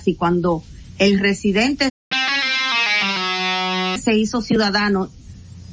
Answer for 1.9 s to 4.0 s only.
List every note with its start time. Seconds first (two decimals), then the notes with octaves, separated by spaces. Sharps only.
2.12 C4
2.27 C#4
2.42 C4
2.72 A#3
2.86 G#3
3.01 G3
3.16 F#3